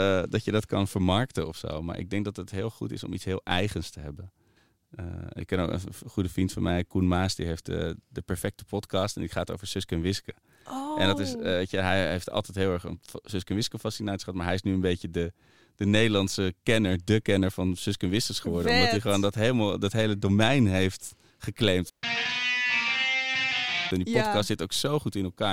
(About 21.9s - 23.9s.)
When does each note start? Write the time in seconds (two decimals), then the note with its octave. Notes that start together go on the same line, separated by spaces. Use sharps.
22.04 A#3
22.15 B3
22.26 B3
22.70 A#3
22.86 C4
23.36 C4
23.52 B3
23.68 F3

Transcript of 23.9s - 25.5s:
En die Ja. podcast zit ook zo goed in elkaar.